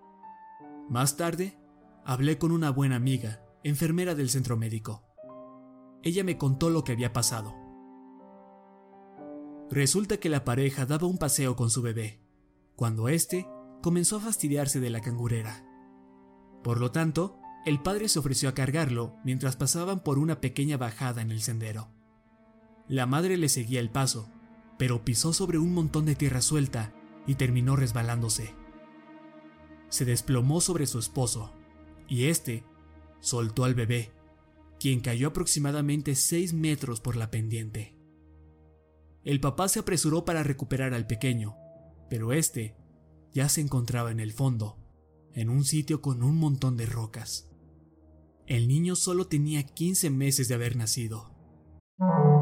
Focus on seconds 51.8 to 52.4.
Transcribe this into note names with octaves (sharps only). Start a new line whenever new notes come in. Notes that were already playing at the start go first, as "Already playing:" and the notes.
F#3
E3
D3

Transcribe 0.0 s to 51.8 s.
Más tarde, hablé con una buena amiga, enfermera del centro médico ella me contó lo que había pasado. Resulta que la pareja daba un paseo con su bebé, cuando éste comenzó a fastidiarse de la cangurera. Por lo tanto, el padre se ofreció a cargarlo mientras pasaban por una pequeña bajada en el sendero. La madre le seguía el paso, pero pisó sobre un montón de tierra suelta y terminó resbalándose. Se desplomó sobre su esposo, y éste soltó al bebé, quien cayó aproximadamente 6 metros por la pendiente. El papá se apresuró para recuperar al pequeño, pero este ya se encontraba en el fondo, en un sitio con un montón de rocas. El niño solo tenía 15 meses de haber nacido.